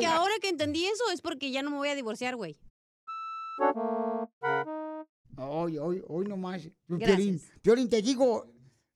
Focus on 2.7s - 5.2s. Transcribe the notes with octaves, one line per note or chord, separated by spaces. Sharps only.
E6
C#4 D4 F#4 A4 C#5
A3 A#3
C#3 A#4 F#5 B5
D#4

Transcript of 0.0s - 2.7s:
que ahora que entendí eso es porque ya no me voy a divorciar, güey.